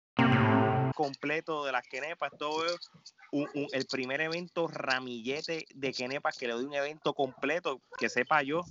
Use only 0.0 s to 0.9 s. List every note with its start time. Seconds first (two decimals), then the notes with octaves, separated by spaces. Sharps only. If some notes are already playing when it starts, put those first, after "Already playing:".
0.19 C3 A#3
0.32 A2